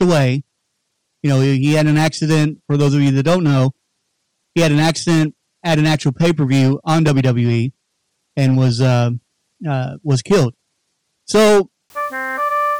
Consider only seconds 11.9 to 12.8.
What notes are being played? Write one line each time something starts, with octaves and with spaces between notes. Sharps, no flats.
D5
C4
D5
D5